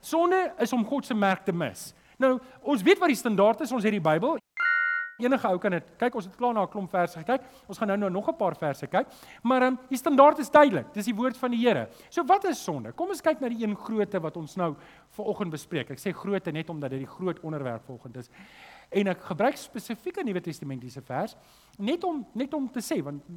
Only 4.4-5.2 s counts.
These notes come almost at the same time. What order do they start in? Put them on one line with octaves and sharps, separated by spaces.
C7 F6 F#6 A#6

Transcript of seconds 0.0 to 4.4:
Sonde is om God se merk te mis. Nou, ons weet wat die standaard is, ons het die Bybel.